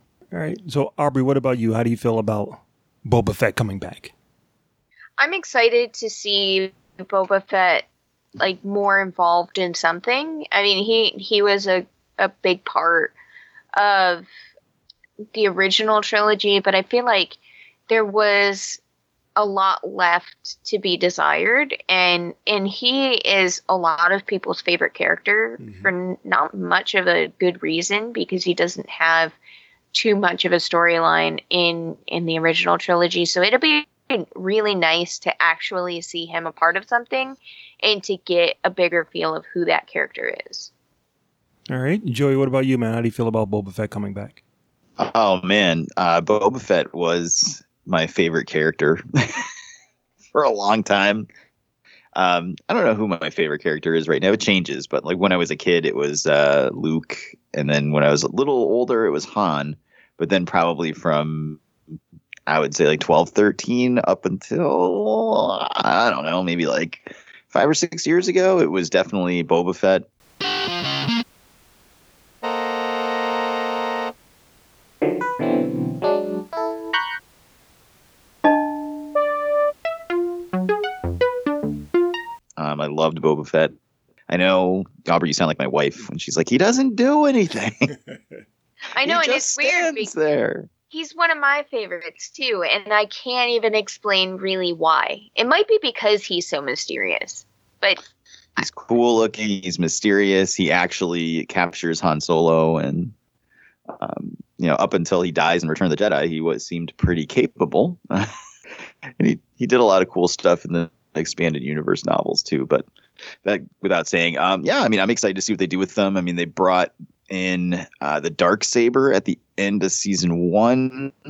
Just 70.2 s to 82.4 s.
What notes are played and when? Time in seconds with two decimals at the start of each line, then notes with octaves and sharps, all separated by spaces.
70.41 G4 F#5
70.68 F3
70.83 C#3 D#5
71.08 A#3
72.43 A#3 A4 C5 D#5 F#5 A#5
75.02 D3 D#3 F3 F#3
75.21 B4
75.39 B2 D3 E3 F#3 C4
76.02 F#3 G#3 D4
76.53 E4 A4
76.93 A#5 B5 C#6 F#6 G6
78.44 D4 D#5 A5
79.15 D5
79.85 E5
80.10 F4
80.53 F#3
80.69 G#4
80.84 F#5
81.04 F2
81.21 B4
81.46 D4
81.63 D2
81.94 F4
82.14 A#5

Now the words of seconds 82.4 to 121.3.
Um, I loved Boba Fett. I know, Aubrey, you sound like my wife when she's like, he doesn't do anything. i know and it's weird there. he's one of my favorites too and i can't even explain really why it might be because he's so mysterious but He's cool looking. He's mysterious. He actually captures Han Solo, and um, you know, up until he dies in Return of the Jedi, he was seemed pretty capable, and he he did a lot of cool stuff in the expanded universe novels too. But that, without saying, um, yeah, I mean, I'm excited to see what they do with them. I mean, they brought in uh, the dark saber at the end of season one,